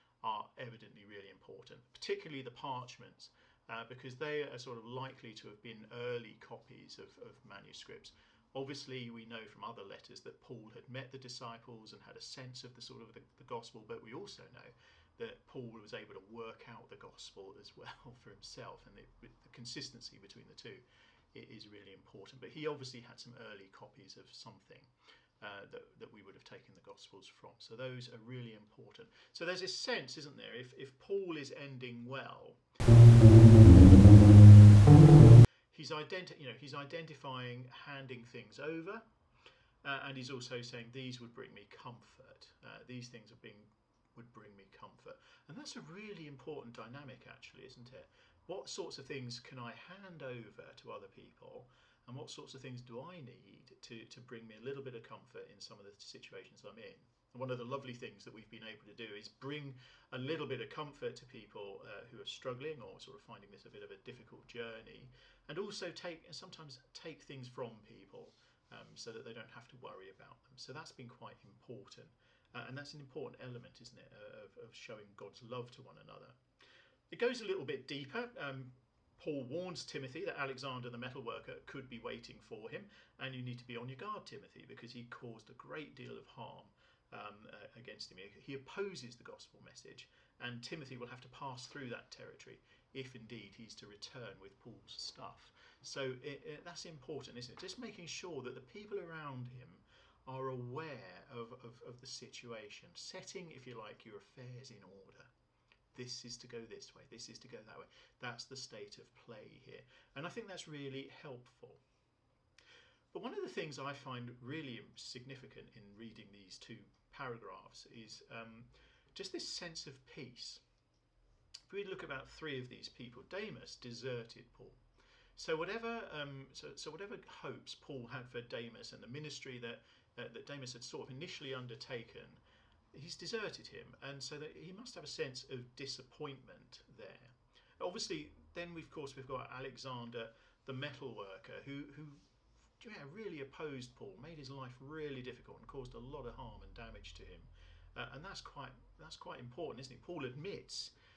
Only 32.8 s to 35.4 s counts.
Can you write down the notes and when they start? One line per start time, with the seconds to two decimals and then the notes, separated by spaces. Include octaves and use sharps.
32.88 A#2
33.21 A2
33.32 A#2
33.43 A2
33.55 A2
33.66 F2
33.77 F#2
33.87 G2
34.05 G#2
34.21 G#2
34.87 D3
34.97 E3
35.08 D3
35.19 A#2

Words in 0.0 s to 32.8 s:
are evidently really important, particularly the parchments. Uh, because they are sort of likely to have been early copies of, of manuscripts. Obviously, we know from other letters that Paul had met the disciples and had a sense of the sort of the, the gospel, but we also know that Paul was able to work out the gospel as well for himself, and the, the consistency between the two is really important. But he obviously had some early copies of something. Uh, that, that we would have taken the Gospels from. So those are really important. So there's this sense, isn't there? If, if Paul is ending well,